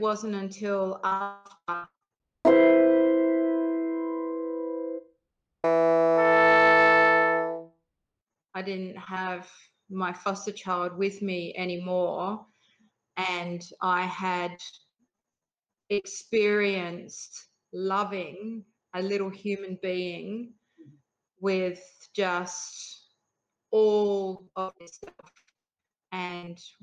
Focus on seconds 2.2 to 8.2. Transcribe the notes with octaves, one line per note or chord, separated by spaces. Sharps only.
E4 B4 C5
E3
A4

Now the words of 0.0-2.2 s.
wasn't until after